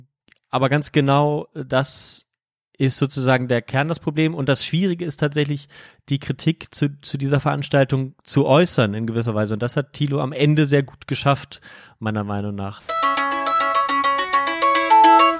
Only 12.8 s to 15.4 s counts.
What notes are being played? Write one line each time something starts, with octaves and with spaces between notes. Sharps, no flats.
E5
C#4
C#4
E4
E5
C#4
C#4
C#4
C#4
F#4
C#4
E4
C#5
E4
A4
E4
C#5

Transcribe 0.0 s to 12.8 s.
aber ganz genau, das ist sozusagen der Kern das Problem. Und das Schwierige ist tatsächlich, die Kritik zu, zu dieser Veranstaltung zu äußern in gewisser Weise. Und das hat Thilo am Ende sehr gut geschafft, meiner Meinung nach.